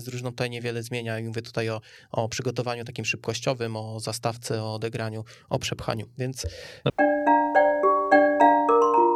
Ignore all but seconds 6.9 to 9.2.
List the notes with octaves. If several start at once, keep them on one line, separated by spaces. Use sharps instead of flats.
D4 D5 G5
D4 F5 A#5
C5 D5 G5
G4
D4 D5 G5
D4 F5 A#5
A#4 D6
C6
F4 A#5